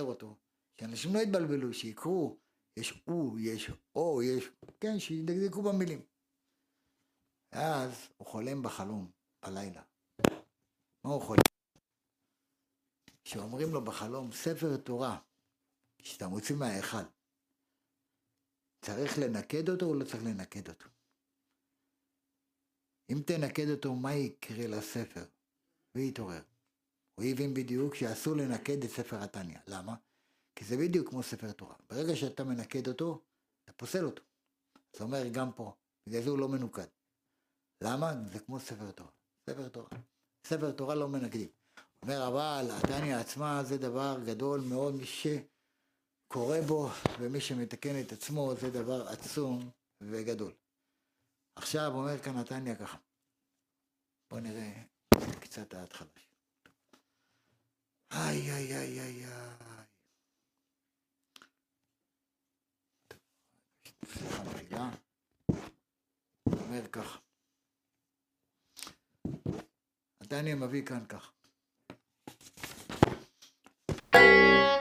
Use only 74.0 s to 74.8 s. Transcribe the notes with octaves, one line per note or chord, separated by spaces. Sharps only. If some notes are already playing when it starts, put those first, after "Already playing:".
C2 C#4 B4 F5 G5 G#6 B6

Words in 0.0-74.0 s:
אותו, שאנשים לא יתבלבלו, שיקראו, יש או, יש או, יש, כן, שידקדקו במילים. ואז הוא חולם בחלום, בלילה. מה הוא חולם? שאומרים לו בחלום, ספר תורה, שאתה מוציא מההיכל, צריך לנקד אותו או לא צריך לנקד אותו? אם תנקד אותו, מה יקרה לספר? ויתעורר. הוא הבין בדיוק שאסור לנקד את ספר התניא. למה? כי זה בדיוק כמו ספר תורה. ברגע שאתה מנקד אותו, אתה פוסל אותו. זה אומר גם פה, בגלל זה הוא לא מנוקד. למה? זה כמו ספר תורה. ספר תורה. ספר תורה לא מנקדים. אומר אבל התניא עצמה זה דבר גדול מאוד, מי שקורא בו ומי שמתקן את עצמו זה דבר עצום וגדול. עכשיו אומר כאן התניא ככה, בואו נראה קצת ההתחלה איי איי איי איי איי. סליחה מחילה. אומר ככה. התניא מביא כאן ככה.